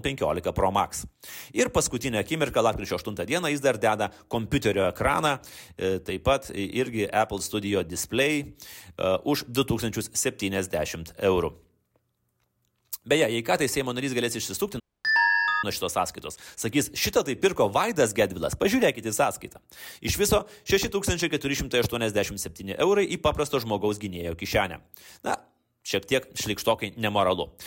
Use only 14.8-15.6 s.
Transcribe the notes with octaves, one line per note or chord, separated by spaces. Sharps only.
A6
A#5 G#6
D#6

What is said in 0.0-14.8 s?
15 Pro Max. Ir paskutinę akimirką, lapkričio 8 dieną, jis dar deda kompiuterio ekraną, e, taip pat irgi Apple Studio Display e, už 2070 eurų. Beje, jei ką tai Seimo narys galės išsisukti